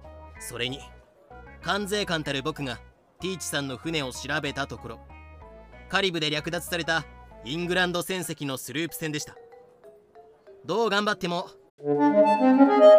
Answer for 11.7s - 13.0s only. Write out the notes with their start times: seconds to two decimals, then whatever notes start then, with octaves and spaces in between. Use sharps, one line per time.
11.81 D3
11.97 D4
12.10 G#3
12.25 A5
12.39 C4
12.56 C#4
12.68 G#4
12.80 D#5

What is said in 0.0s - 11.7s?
それに関税官たる僕がティーチさんの船を調べたところカリブで略奪されたイングランド船籍のスループ船でしたどう頑張っても